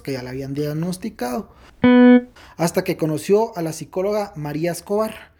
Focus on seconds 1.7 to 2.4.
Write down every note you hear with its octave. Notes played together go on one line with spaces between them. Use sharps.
B3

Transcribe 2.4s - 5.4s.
hasta que conoció a la psicóloga María Escobar.